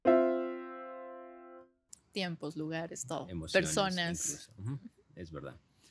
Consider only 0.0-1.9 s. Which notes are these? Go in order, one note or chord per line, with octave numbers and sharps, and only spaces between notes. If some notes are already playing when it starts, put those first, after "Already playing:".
C4 F4 E5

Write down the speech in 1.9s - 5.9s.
Tiempos, lugares, todo. Personas. Es verdad.